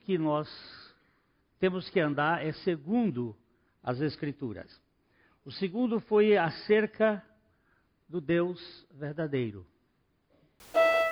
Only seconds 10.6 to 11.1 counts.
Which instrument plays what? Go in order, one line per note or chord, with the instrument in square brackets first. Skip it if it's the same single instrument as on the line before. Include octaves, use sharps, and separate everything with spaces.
[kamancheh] E5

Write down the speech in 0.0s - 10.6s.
que nós temos que andar é segundo as escrituras. O segundo foi acerca do Deus verdadeiro